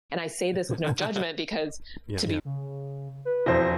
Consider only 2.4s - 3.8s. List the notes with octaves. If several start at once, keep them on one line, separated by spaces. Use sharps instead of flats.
C#3
B4
E1 F2 C5 A#6